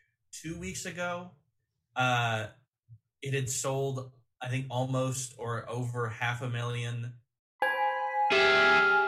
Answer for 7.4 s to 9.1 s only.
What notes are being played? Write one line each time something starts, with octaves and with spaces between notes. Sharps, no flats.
C5 G#5 B5
G4 G#4 E5 F6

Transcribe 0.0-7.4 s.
two weeks ago, uh, it had sold I think almost or over half a million